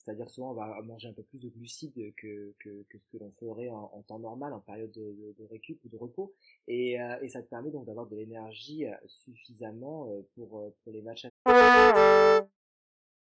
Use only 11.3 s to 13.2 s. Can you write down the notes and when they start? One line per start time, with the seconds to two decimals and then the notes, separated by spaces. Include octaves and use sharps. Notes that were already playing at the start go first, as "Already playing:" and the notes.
11.47 B3 A4
11.54 B4
11.61 A4
11.68 B4
11.75 A4
11.94 G3 A4